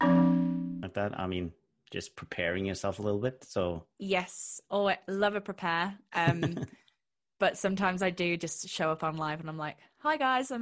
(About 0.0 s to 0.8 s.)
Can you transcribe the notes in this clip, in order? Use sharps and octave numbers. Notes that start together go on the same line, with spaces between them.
F3 C4 D4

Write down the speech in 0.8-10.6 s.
like that? I mean, just preparing yourself a little bit. So yes, oh, I love a prepare. Um, but sometimes I do just show up on live and I'm like, "Hi guys, I'm